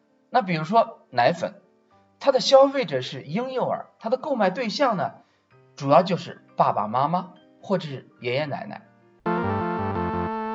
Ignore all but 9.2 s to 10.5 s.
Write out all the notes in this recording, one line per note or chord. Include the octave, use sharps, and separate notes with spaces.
F3 A3
A#3
G2
A3
F3
G2
F2 A3
F2